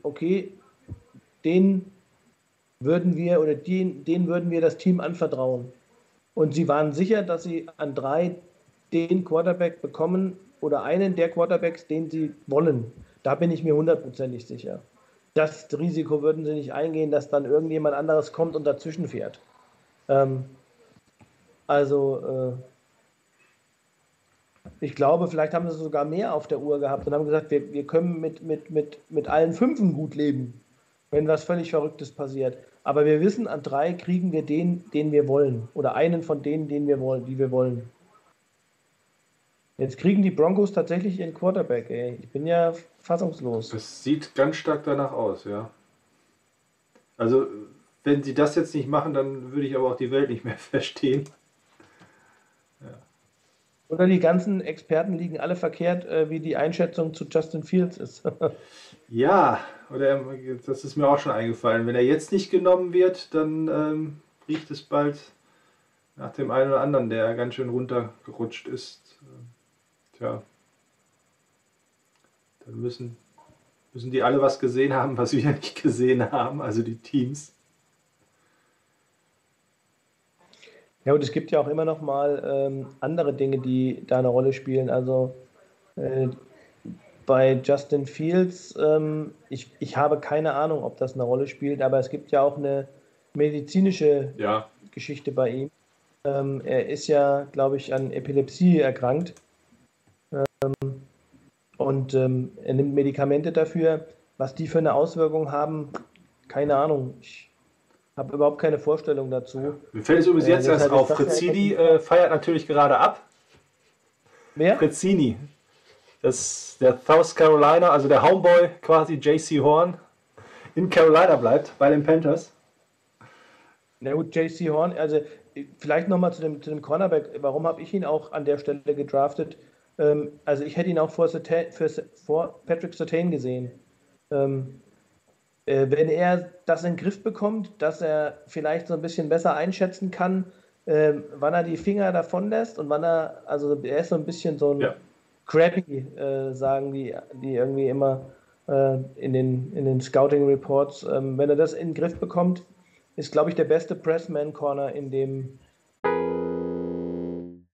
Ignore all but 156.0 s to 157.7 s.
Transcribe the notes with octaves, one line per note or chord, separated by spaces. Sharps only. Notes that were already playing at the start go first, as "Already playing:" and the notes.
F2 G#4 A#4 B4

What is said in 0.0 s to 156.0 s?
okay, den würden wir oder den, denen würden wir das Team anvertrauen. Und sie waren sicher, dass sie an drei den Quarterback bekommen oder einen der Quarterbacks, den sie wollen. Da bin ich mir hundertprozentig sicher das Risiko würden sie nicht eingehen, dass dann irgendjemand anderes kommt und dazwischen fährt. Ähm, also, äh, ich glaube, vielleicht haben sie sogar mehr auf der Uhr gehabt und haben gesagt, wir, wir können mit, mit, mit, mit allen Fünfen gut leben, wenn was völlig Verrücktes passiert. Aber wir wissen, an drei kriegen wir den, den wir wollen. Oder einen von denen, den wir wollen, die wir wollen. Jetzt kriegen die Broncos tatsächlich ihren Quarterback, ey. Ich bin ja fassungslos. Das sieht ganz stark danach aus, ja. Also, wenn sie das jetzt nicht machen, dann würde ich aber auch die Welt nicht mehr verstehen. Ja. Oder die ganzen Experten liegen alle verkehrt, äh, wie die Einschätzung zu Justin Fields ist. ja, oder das ist mir auch schon eingefallen. Wenn er jetzt nicht genommen wird, dann ähm, riecht es bald nach dem einen oder anderen, der ganz schön runtergerutscht ist. Tja. Dann müssen, müssen die alle was gesehen haben, was wir nicht gesehen haben, also die Teams. Ja, und es gibt ja auch immer noch mal ähm, andere Dinge, die da eine Rolle spielen. Also äh, bei Justin Fields, ähm, ich, ich habe keine Ahnung, ob das eine Rolle spielt, aber es gibt ja auch eine medizinische ja. Geschichte bei ihm. Ähm, er ist ja, glaube ich, an Epilepsie erkrankt und ähm, er nimmt Medikamente dafür. Was die für eine Auswirkung haben, keine Ahnung. Ich habe überhaupt keine Vorstellung dazu. Mir fällt es übrigens äh, jetzt erst auf. Frizzini äh, feiert natürlich gerade ab. Wer? Frizzini. Das, der South Carolina, also der Homeboy quasi JC Horn, in Carolina bleibt bei den Panthers. Na gut, JC Horn, also vielleicht nochmal zu dem, zu dem Cornerback. Warum habe ich ihn auch an der Stelle gedraftet? Ähm, also ich hätte ihn auch vor, für, vor Patrick Sertain gesehen. Ähm, äh, wenn er das in den Griff bekommt, dass er vielleicht so ein bisschen besser einschätzen kann, äh, wann er die Finger davon lässt und wann er, also er ist so ein bisschen so ein ja. Crappy, äh, sagen die, die irgendwie immer äh, in, den, in den Scouting Reports. Ähm, wenn er das in den Griff bekommt, ist, glaube ich, der beste Pressman Corner in dem,